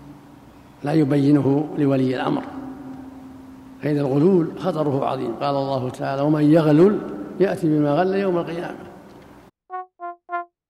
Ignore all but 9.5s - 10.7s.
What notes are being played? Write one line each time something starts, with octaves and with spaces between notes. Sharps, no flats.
F#4
F4
F4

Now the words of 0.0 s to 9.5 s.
لا يبينه لولي الأمر. فإن الغلول خطره عظيم. قال الله تعالى ومن يغلل يأتي بما غل يوم القيامة.